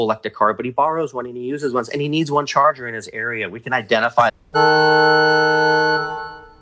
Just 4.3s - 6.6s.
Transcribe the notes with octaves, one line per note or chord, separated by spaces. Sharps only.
D#3 A4 F#6